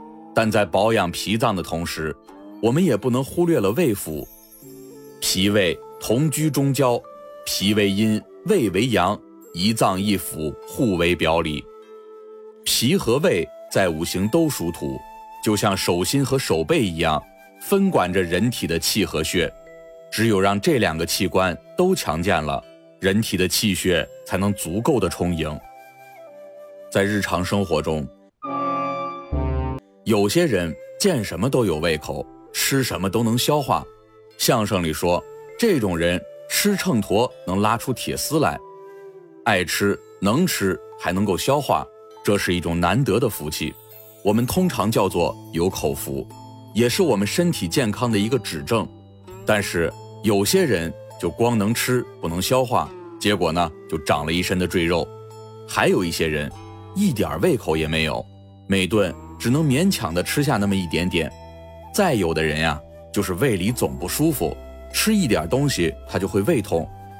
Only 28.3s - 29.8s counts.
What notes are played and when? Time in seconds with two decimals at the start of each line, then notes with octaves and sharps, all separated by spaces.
28.44 C3 F3 C#4 D6
29.32 D2 C3